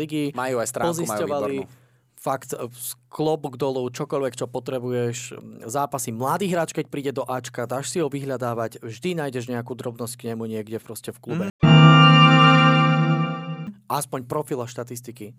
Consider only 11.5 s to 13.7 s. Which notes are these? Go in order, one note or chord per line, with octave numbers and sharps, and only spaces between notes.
D#3 E3 A#3 C4 D6 F6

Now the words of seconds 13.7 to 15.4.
Mm-hmm. Aspoň profil a štatistiky.